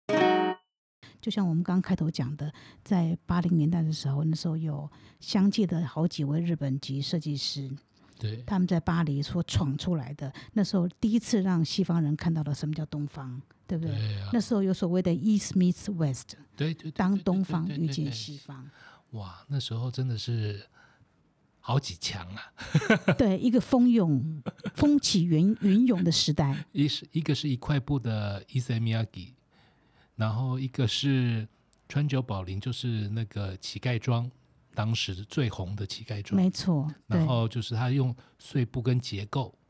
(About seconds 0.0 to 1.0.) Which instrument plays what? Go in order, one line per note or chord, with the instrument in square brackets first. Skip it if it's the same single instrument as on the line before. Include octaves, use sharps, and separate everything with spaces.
[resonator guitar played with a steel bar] G#3
D#4
F#3
F#4